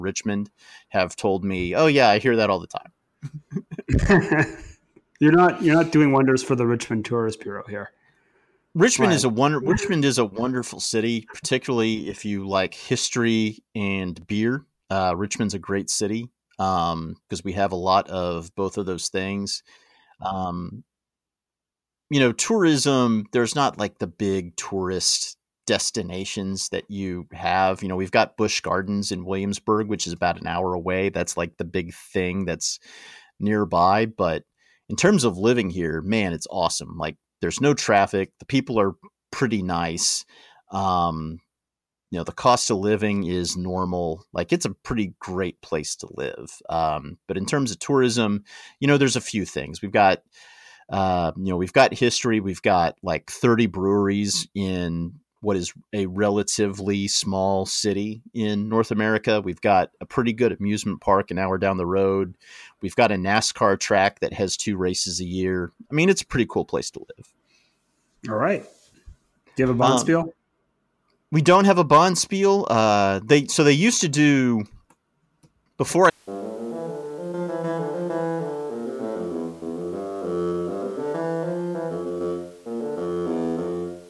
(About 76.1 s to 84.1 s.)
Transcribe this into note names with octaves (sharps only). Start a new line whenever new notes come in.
G2
A2
A#2
E3
D3
D3
F3
F3
E3
E3
D3
F3
E3
D3
A#2
C3
A2
F2
E2
E2
F2
G2
F2
F2
G2
C3
D3
E3
F3
E3
F2
F2
F2
A#2
D3
F2
E2
F2